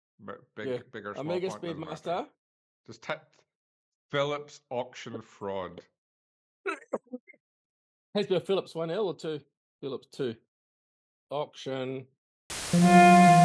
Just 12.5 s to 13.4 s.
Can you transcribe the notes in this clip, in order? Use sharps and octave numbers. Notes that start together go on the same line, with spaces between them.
F3
F#3 F4
E3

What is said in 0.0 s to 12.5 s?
big, yeah. bigger. Omega Speedmaster. Just type Phillips auction fraud. Has been Phillips one L or two? Phillips two auction,